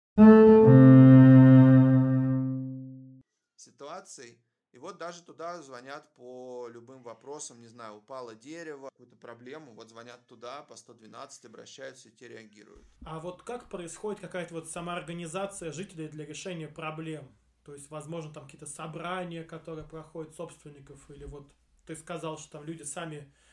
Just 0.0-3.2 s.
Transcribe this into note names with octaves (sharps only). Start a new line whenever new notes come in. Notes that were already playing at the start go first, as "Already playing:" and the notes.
A3
C3